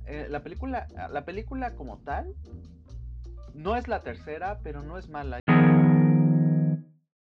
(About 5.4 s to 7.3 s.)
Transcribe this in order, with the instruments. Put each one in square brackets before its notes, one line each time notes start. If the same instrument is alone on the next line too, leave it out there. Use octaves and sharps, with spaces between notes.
[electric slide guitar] D#3 F3 B3 G#4 A#4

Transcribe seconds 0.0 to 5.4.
Eh, la película, la película como tal, no es la tercera, pero no es mala.